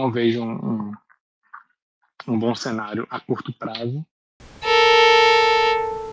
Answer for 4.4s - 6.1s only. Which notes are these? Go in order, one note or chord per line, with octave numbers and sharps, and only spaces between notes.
A4 A#4